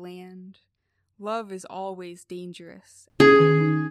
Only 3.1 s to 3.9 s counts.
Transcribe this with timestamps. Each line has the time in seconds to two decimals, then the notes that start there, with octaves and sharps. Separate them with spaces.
3.20 C#4 G#4
3.40 D#3
3.60 D#4